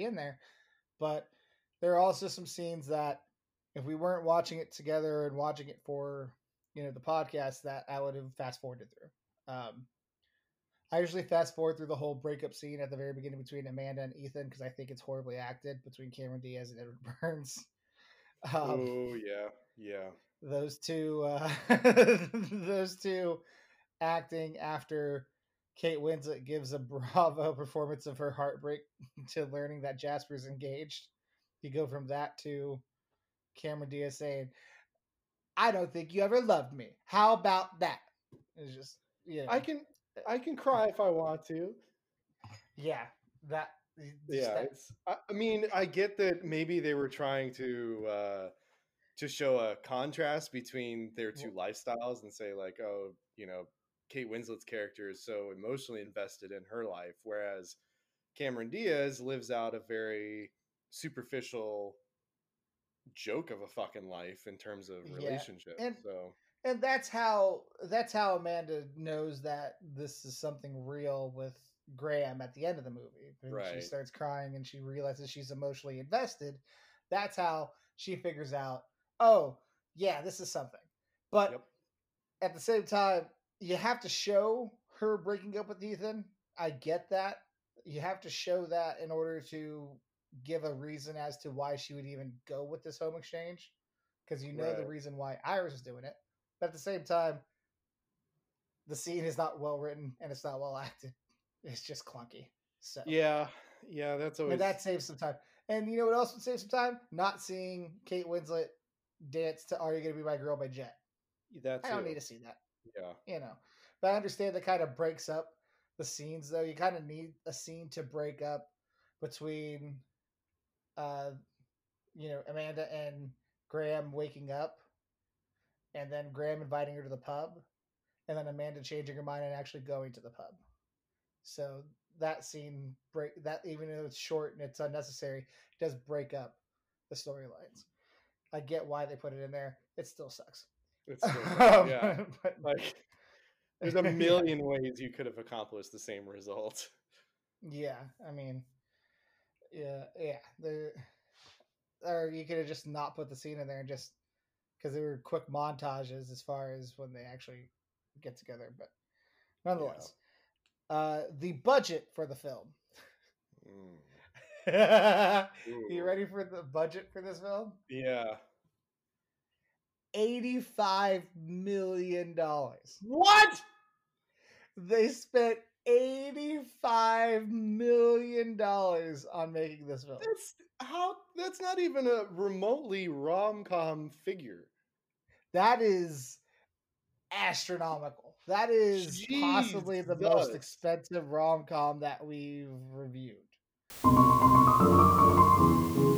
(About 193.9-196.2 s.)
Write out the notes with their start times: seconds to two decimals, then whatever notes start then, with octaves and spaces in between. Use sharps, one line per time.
194.04 C2 B2 C6
194.17 C#6
194.30 C6
194.42 C2 B2 C6
194.55 C#6
194.67 D#6
194.80 F#2 D3 F3 E6
194.93 C#6
194.99 D6
195.18 F#2 D3 F3 C#6
195.29 C#6
195.37 C6
195.56 E2 C#3 E3
195.95 C#3 E3